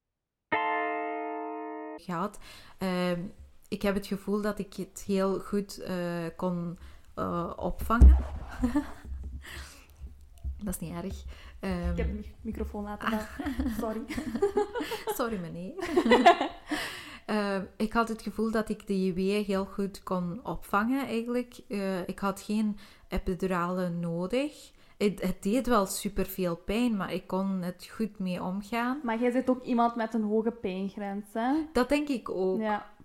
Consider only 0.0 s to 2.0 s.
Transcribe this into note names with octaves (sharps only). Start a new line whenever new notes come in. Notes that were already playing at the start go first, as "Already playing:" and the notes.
D#4 A4 F5 A5 C6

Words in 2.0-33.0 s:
gehad. Ik heb het gevoel dat ik het heel goed uh, kon uh, opvangen. dat is niet erg. Um, ik heb de microfoon laten gaan. Sorry. Sorry, meneer. Uh, ik had het gevoel dat ik de weeën heel goed kon opvangen, eigenlijk. Uh, ik had geen epidurale nodig. Het, het, deed wel super veel pijn, maar ik kon het goed mee omgaan. Maar jij zit ook iemand met een hoge pijngrens, hè? Dat denk ik ook. Ja.